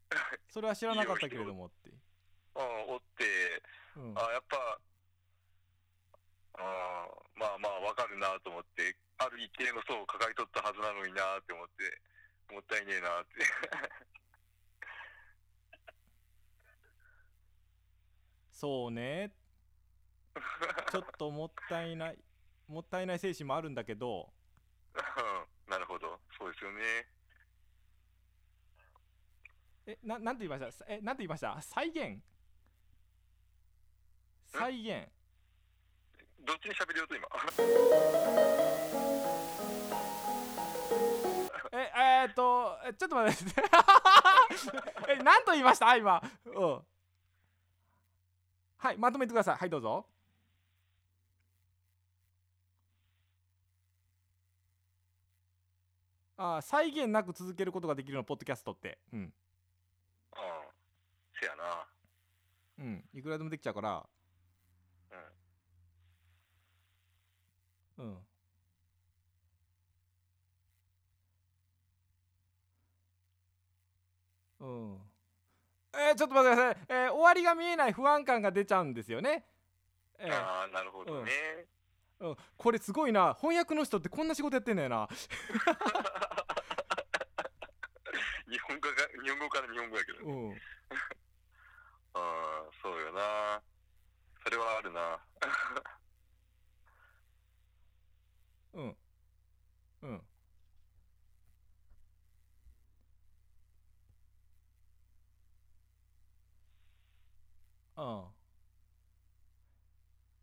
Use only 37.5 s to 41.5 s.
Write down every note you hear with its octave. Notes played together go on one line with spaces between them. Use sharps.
A#3 C#4 A#4
B4
D#3 D#5
E5
A#3 C#4
D#5
D#3 E5
A#3 C#4
E3
G#3 B3
E3 A#5
G#3 B3
E3 A#5
B4
G#3 B3 A#4
E3 F#4